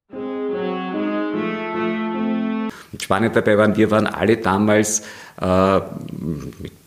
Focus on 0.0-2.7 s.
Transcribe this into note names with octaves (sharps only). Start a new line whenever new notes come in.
G#3 C4
F#3 C4
G#3 D#4
F3 A3
F3 A3
A3 C4